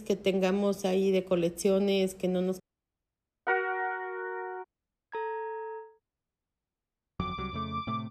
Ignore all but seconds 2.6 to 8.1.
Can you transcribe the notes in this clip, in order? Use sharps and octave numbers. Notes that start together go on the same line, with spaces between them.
F#4 A#4 F#5
A4 A#5 G#6
G1 F2 F#3 D6
C2 F#3 G3
F2 C#3 A3
A2 C3 A3